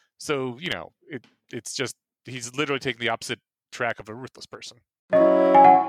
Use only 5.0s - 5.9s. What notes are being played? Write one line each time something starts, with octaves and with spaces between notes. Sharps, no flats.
F#3 C#4 E4 D#5
G#5
F#5